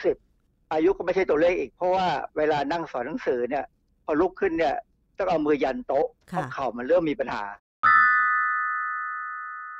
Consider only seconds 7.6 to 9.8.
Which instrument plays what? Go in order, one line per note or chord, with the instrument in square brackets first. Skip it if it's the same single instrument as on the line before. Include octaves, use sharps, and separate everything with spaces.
[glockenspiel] D#6 E6 F#6 A6 B6